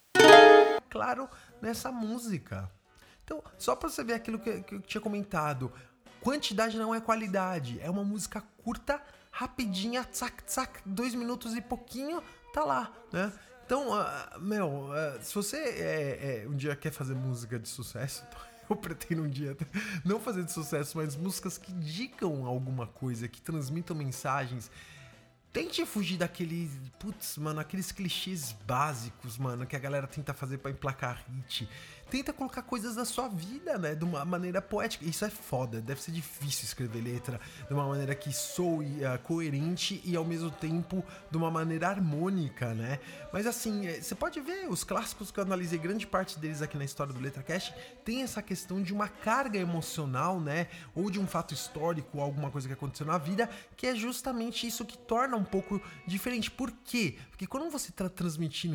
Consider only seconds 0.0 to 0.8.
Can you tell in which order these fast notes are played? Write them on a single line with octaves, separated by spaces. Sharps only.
F#4 A4 D#4 G#4 F5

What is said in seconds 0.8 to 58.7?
claro nessa música. Então, só pra você ver aquilo que, que eu tinha comentado, quantidade não é qualidade. É uma música curta, rapidinha, tsac, tsac, dois minutos e pouquinho, tá lá, né? Então, ah, meu, ah, se você é, é, um dia quer fazer música de sucesso, eu pretendo um dia não fazer de sucesso, mas músicas que digam alguma coisa, que transmitam mensagens. Tente fugir daqueles, putz, mano, aqueles clichês básicos, mano, que a galera tenta fazer pra emplacar hit. Tenta colocar coisas da sua vida, né, de uma maneira poética. Isso é foda, deve ser difícil escrever letra de uma maneira que soe ah, coerente e ao mesmo tempo de uma maneira harmônica, né? Mas assim, eh, você pode ver os clássicos que eu analisei, grande parte deles aqui na história do LetraCast, tem essa questão de uma carga emocional, né, ou de um fato histórico, alguma coisa que aconteceu na vida, que é justamente isso que torna um pouco diferente. Por quê? Porque quando você está transmitindo